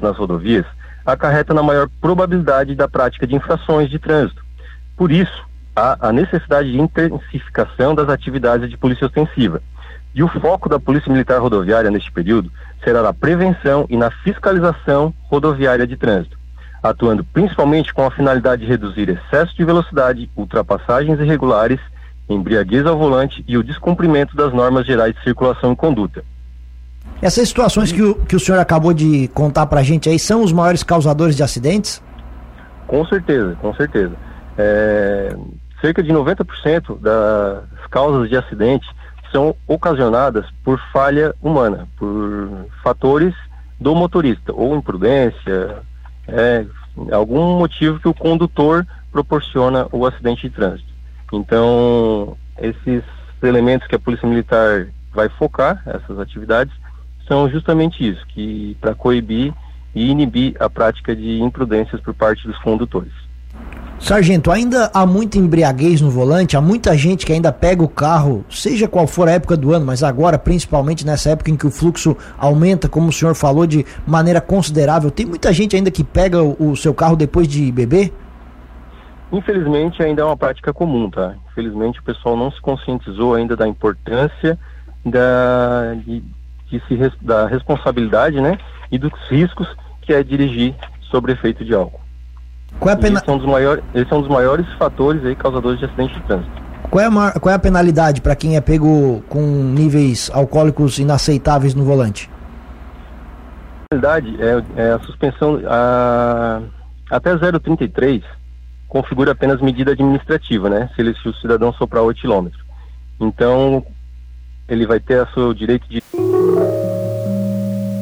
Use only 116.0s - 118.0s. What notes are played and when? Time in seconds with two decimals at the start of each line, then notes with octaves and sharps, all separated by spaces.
116.14 F4
116.18 A2 E4 F#4
116.29 G4
116.33 F#4 G#4
116.40 F3 A#4
116.47 G4 A4
116.56 E5
116.61 A2 C#5 D#5
116.83 F#3
117.04 A2
117.26 G3